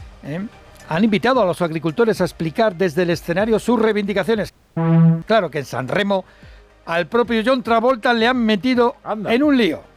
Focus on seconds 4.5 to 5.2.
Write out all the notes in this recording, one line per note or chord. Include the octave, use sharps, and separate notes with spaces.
E3